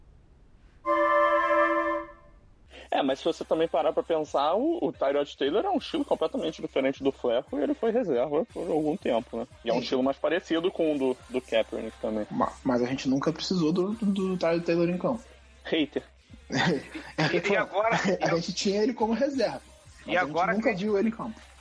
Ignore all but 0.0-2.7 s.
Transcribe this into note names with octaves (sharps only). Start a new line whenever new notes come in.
E4 D5 C6 D6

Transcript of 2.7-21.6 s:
É, mas se você também parar pra pensar, o, o Tyrod Taylor é um estilo completamente diferente do Fleco e ele foi reserva por algum tempo, né? E é um Sim. estilo mais parecido com o do, do Kaepernick também. Ma- Mas a gente nunca precisou do, do, do Tyler Taylor em campo. Hater. É E agora- a gente tinha ele como reserva. E a agora gente nunca que- viu ele em campo.